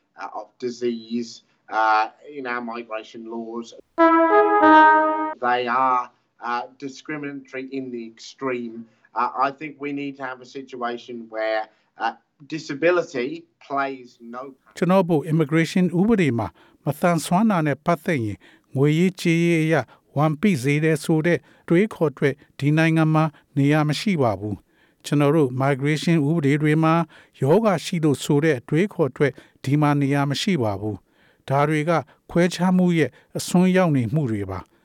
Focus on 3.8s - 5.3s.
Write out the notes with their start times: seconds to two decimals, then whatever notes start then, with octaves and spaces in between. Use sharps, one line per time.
3.99 E4
4.31 G#4
4.62 D#4